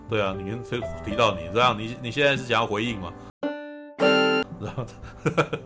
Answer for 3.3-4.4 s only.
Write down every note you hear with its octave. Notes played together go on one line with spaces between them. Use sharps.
D4
D#3 G3 C4 A4 D5 F6